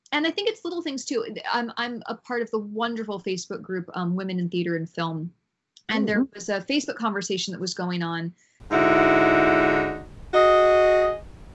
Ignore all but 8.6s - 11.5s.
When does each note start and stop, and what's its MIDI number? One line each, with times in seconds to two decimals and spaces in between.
8.71 10.03 44
8.71 10.03 50
8.71 10.03 63
8.71 10.03 64
8.71 10.03 66
10.34 11.14 66
10.34 11.14 68
10.34 11.14 75